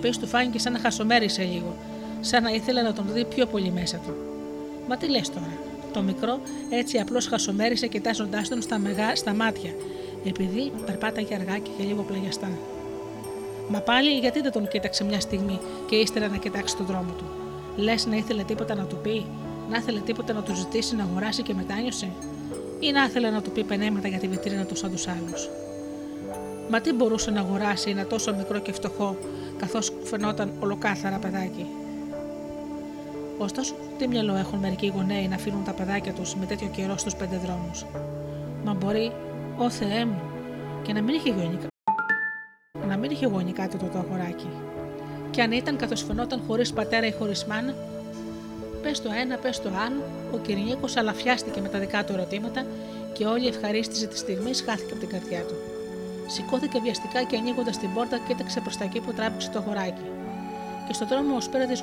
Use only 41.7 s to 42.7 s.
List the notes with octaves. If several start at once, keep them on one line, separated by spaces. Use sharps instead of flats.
A5
F6
A6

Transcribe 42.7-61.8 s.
να μην είχε γονεί κάτι το, το αγοράκι. Και αν ήταν καθώ φαινόταν χωρίς πατέρα ή χωρίς μάνα, πες το ένα, πες το άλλο, ο Κυρινίκο αλαφιάστηκε με τα δικά του ερωτήματα και όλη η ευχαρίστηση της στιγμής χάθηκε από την καρδιά του. Σηκώθηκε βιαστικά και ανοίγοντας την πόρτα, κοίταξε προς τα εκεί που τράβηξε το αγοράκι. Και στον δρόμο ως πέρα τι